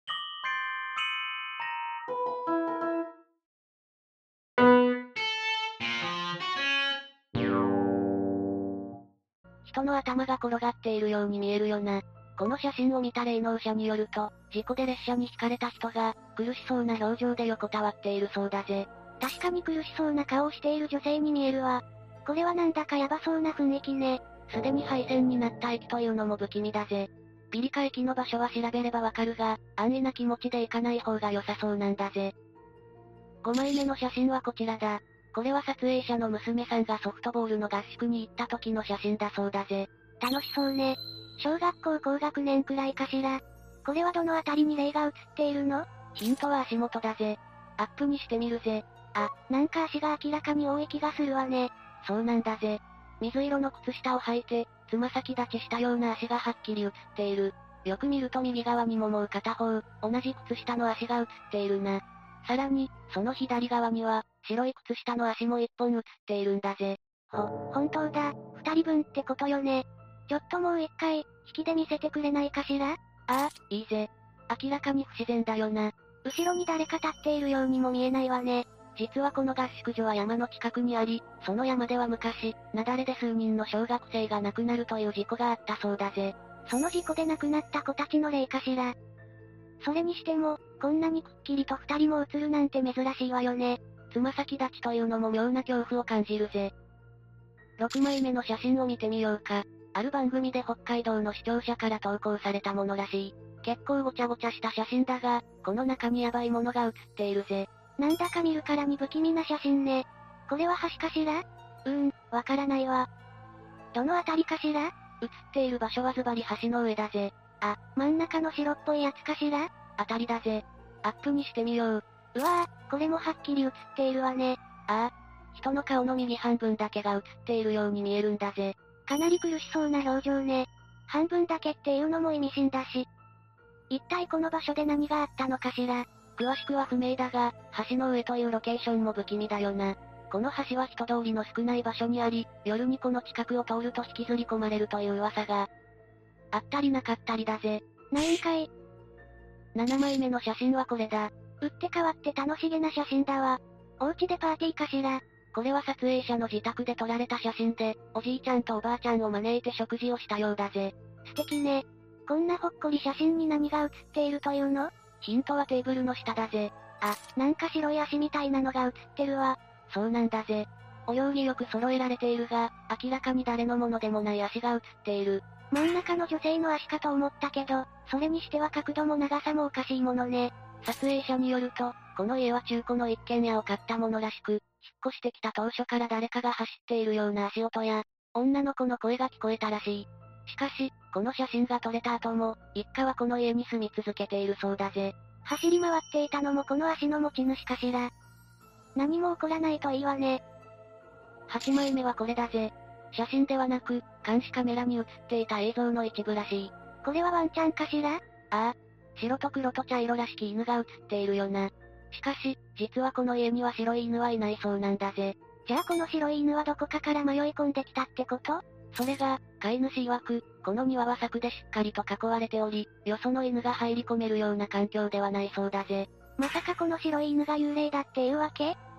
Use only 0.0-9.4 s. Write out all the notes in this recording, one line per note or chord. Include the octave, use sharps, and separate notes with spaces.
D6 D#6 A#6 F#7 G7
C6 G6 A6 C7 D7
D#6 E6 C#7 D#7 F7 F#7
A#5 A#6
B4
B5
E4
A#4
E4
B3
A4
A#2
F3
F#4
C#4
G2 A#2